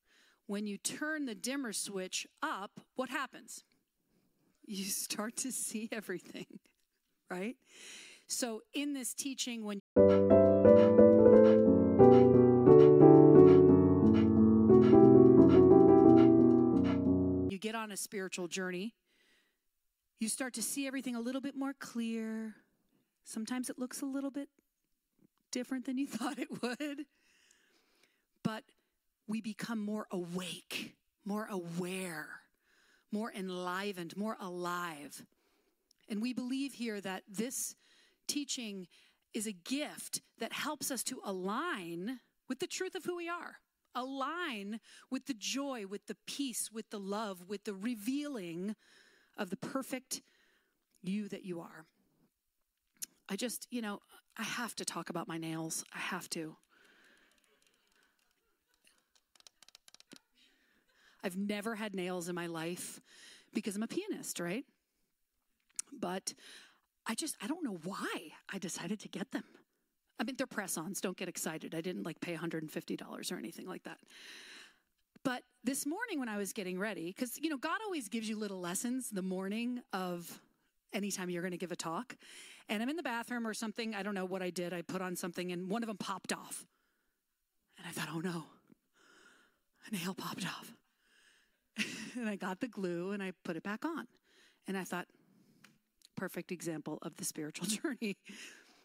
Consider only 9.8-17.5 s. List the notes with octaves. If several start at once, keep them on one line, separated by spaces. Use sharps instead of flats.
G2 B4 D5
G2 C5 E5
A2 B4 D5
A2 B4 D5
A4
B4
A3 A4 C5
F#2
B2 G4 B4
B2
D3 F#4 A4
D3 E4 G4
F#2 F#4
F#2
A2
A2
C3 F#4
E4 G4
C3
F#4
F#2 E4
F#4
F#2 E4 G4
E4 G4
B2 E4 G4
B2
F#2
F#2